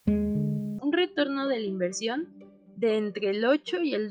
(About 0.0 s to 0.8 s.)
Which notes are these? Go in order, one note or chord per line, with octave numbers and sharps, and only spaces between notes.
D#2 G#3
D3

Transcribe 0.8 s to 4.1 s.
un retorno de la inversión de entre el 8 y el